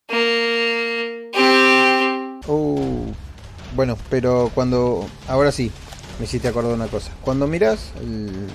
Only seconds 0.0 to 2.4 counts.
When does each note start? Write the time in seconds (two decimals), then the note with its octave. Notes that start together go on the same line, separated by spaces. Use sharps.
0.10 A#3
1.34 C4 G4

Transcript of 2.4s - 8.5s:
Uh, bueno, pero cuando. Ahora sí, me hiciste acordar una cosa. Cuando miras el-